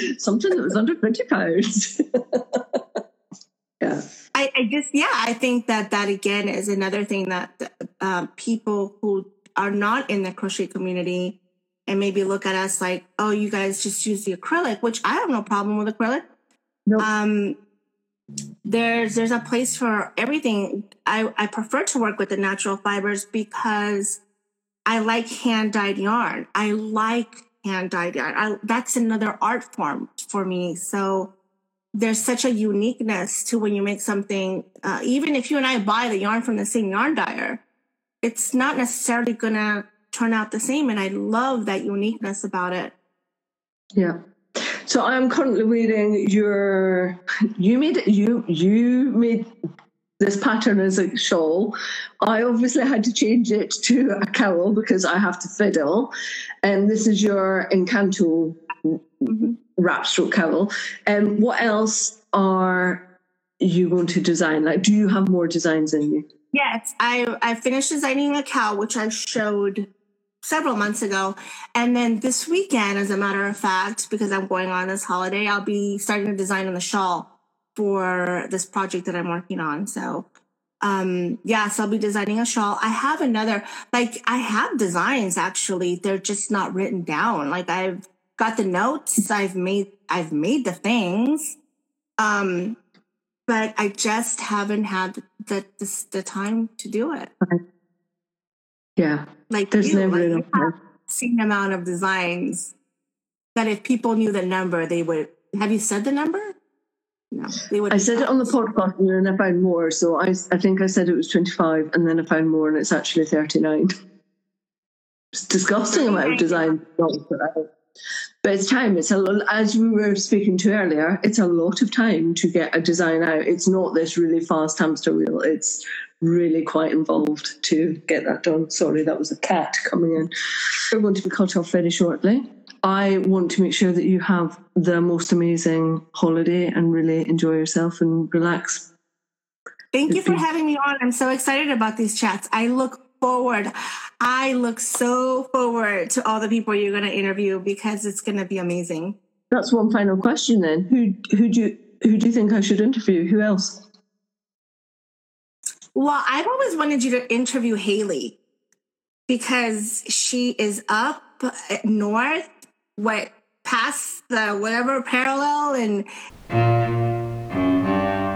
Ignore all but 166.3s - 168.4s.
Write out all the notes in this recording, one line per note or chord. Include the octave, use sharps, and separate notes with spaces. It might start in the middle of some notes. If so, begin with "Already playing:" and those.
A#2
F#2
G2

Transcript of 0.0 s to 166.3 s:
something that was under 20 pounds. yeah. I, I, just, yeah, I think that that again is another thing that uh, people who are not in the crochet community and maybe look at us like, oh, you guys just use the acrylic, which I have no problem with acrylic. Nope. Um, there's there's a place for everything. I, I prefer to work with the natural fibers because I like hand dyed yarn. I like hand dyed yarn. I, that's another art form for me. So there's such a uniqueness to when you make something. Uh, even if you and I buy the yarn from the same yarn dyer, it's not necessarily gonna turn out the same. And I love that uniqueness about it. Yeah. So I'm currently reading your. You made you you made this pattern as a shawl. I obviously had to change it to a cowl because I have to fiddle, and this is your Encanto mm-hmm. wrap stroke cowl. And what else are you going to design? Like, do you have more designs in you? Yes, I I finished designing a cowl, which I showed several months ago. And then this weekend, as a matter of fact, because I'm going on this holiday, I'll be starting to design on the shawl for this project that I'm working on. So, um, yeah, so I'll be designing a shawl. I have another, like, I have designs actually. They're just not written down. Like, I've got the notes. I've made, I've made the things. Um, but I just haven't had the, the, the time to do it. Okay. Yeah. Like there's you, never like, enough seen amount of designs that if people knew the number, they would. Have you said the number? No. I said it on the podcast and then I found more. So I, I think I said it was 25 and then I found more and it's actually 39. It's disgusting amount of design. But it's time. It's a as we were speaking to earlier. It's a lot of time to get a design out. It's not this really fast hamster wheel. It's really quite involved to get that done. Sorry, that was a cat coming in. We're going to be cut off very shortly. I want to make sure that you have the most amazing holiday and really enjoy yourself and relax. Thank you for having me on. I'm so excited about these chats. I look forward. I look so forward to all the people you're going to interview because it's going to be amazing. That's one final question then. Who who do you who do you think I should interview? Who else? Well, I've always wanted you to interview Haley because she is up north, what past the whatever parallel, and